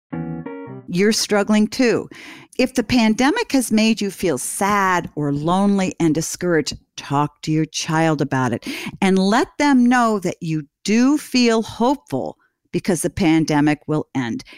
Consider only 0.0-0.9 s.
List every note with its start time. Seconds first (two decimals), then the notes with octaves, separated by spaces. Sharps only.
0.13 D#2 E3 B3 C#4
0.46 C#4 A#4
0.67 C3 G3